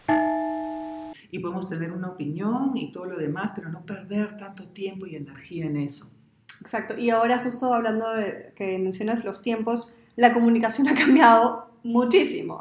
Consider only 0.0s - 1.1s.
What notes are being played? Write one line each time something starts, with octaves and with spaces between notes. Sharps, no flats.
D#4 E5 G#5 A5 A6 C7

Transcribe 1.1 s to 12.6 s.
y podemos tener una opinión y todo lo demás, pero no perder tanto tiempo y energía en eso. Exacto. Y ahora justo hablando de que mencionas los tiempos, la comunicación ha cambiado muchísimo.